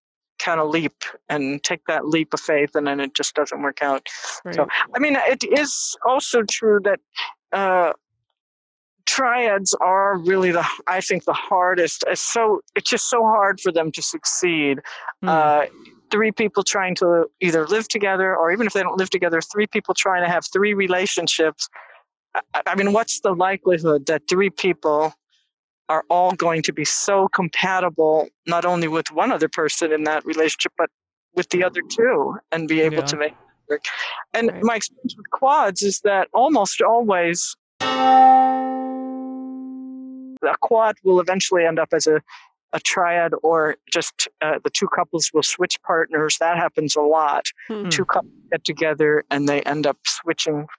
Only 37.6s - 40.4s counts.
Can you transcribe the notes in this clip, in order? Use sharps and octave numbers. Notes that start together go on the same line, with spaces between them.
C4 F#4 G4 A4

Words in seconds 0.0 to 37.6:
kind of leap and take that leap of faith, and then it just doesn't work out. Right. So, I mean, it is also true that uh, triads are really the I think the hardest. It's so it's just so hard for them to succeed. Mm. Uh, three people trying to either live together, or even if they don't live together, three people trying to have three relationships. I, I mean, what's the likelihood that three people are all going to be so compatible, not only with one other person in that relationship, but with the other two, and be able yeah. to make work. and right. my experience with quads is that almost always